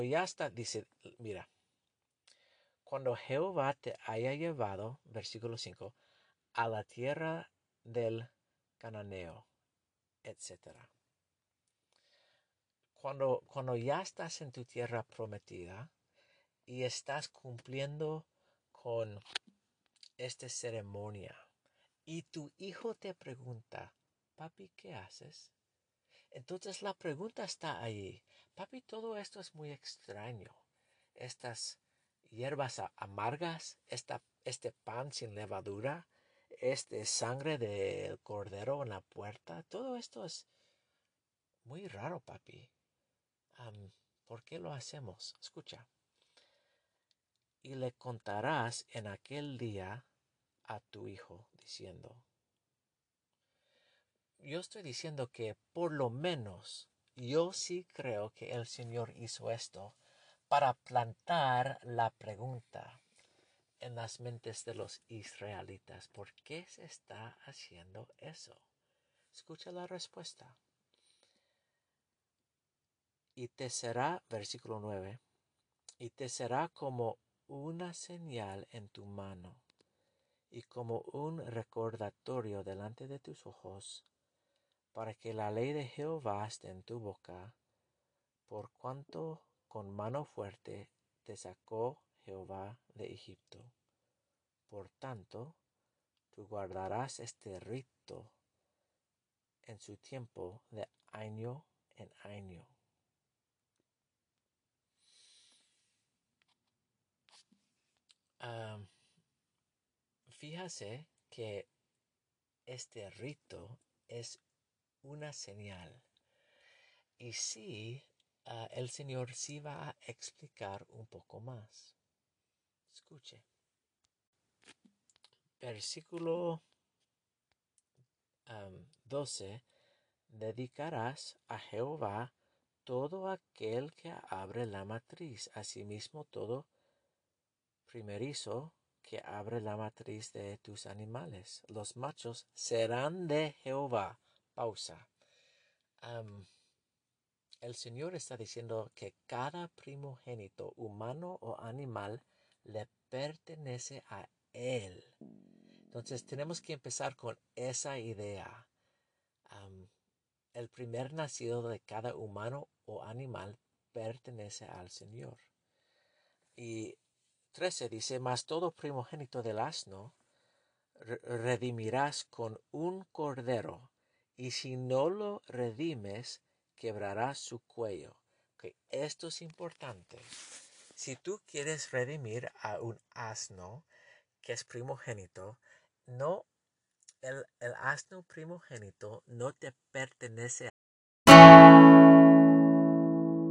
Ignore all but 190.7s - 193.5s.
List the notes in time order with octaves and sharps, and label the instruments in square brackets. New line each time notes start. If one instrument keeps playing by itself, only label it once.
[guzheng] E3 A3 C#4 E4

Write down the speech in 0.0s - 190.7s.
ya está, dice, mira, cuando Jehová te haya llevado, versículo 5, a la tierra del cananeo, etcétera cuando, cuando ya estás en tu tierra prometida y estás cumpliendo con esta ceremonia y tu hijo te pregunta, papi, ¿qué haces? Entonces la pregunta está ahí, papi, todo esto es muy extraño. Estas hierbas amargas, este pan sin levadura, este sangre del cordero en la puerta. Todo esto es muy raro, papi. ¿Por qué lo hacemos? Escucha. Y le contarás en aquel día a tu hijo, diciendo, yo estoy diciendo que por lo menos yo sí creo que el Señor hizo esto para plantar la pregunta en las mentes de los israelitas. ¿Por qué se está haciendo eso? Escucha la respuesta. Y te será, versículo 9, y te será como una señal en tu mano y como un recordatorio delante de tus ojos para que la ley de Jehová esté en tu boca, por cuanto con mano fuerte te sacó Jehová de Egipto. Por tanto, tú guardarás este rito en su tiempo de año en año. Fíjase que este rito es una señal. Y sí, ah, el Señor sí va a explicar un poco más. Escuche. Versículo 12. Dedicarás a Jehová todo aquel que abre la matriz, asimismo todo primerizo que abre la matriz de tus animales. Los machos serán de Jehová pausa. el Señor está diciendo que cada primogénito humano o animal le pertenece a Él. Entonces tenemos que empezar con esa idea. el primer nacido de cada humano o animal pertenece al Señor. Y 13 dice, más todo primogénito del asno redimirás con un cordero y si no lo redimes, quebrarás su cuello. Que esto es importante. Si tú quieres redimir a un asno que es primogénito, no, el, asno primogénito no te pertenece